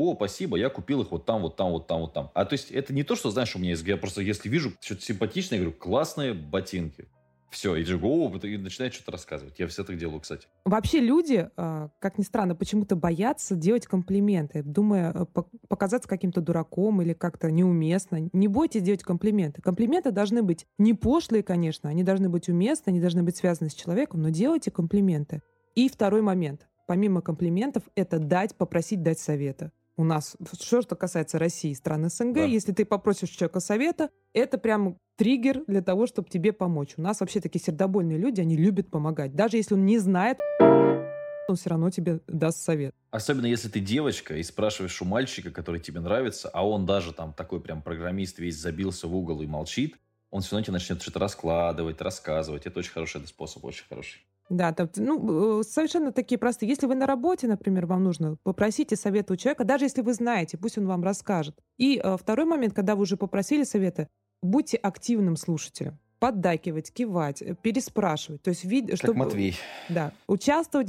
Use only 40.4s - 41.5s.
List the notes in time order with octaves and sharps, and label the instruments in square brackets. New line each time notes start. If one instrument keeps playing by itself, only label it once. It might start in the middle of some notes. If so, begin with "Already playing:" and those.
Already playing: [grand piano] D5
[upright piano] C#3 G3 A#3 E4 A#4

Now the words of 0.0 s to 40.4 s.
о, спасибо, я купил их вот там, вот там, вот там, вот там. А то есть это не то, что, знаешь, у меня есть, я просто если вижу что-то симпатичное, я говорю, классные ботинки. Все, и Джиго и начинает что-то рассказывать. Я все так делаю, кстати. Вообще люди, а, как ни странно, почему-то боятся делать комплименты, думая э, показаться каким-то дураком или как-то неуместно. Не бойтесь делать комплименты. Комплименты должны быть не пошлые, конечно, они должны быть уместны, они должны быть связаны с человеком, но делайте комплименты. И второй момент. Помимо комплиментов, это дать, попросить дать совета. У нас, что, что касается России, стран СНГ, да. если ты попросишь человека совета, это прям триггер для того, чтобы тебе помочь. У нас вообще такие сердобольные люди, они любят помогать. Даже если он не знает,